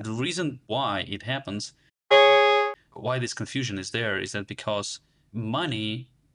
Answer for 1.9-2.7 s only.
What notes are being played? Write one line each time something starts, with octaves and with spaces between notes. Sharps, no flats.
G#4 C#5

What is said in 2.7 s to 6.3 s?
why this confusion is there is that because money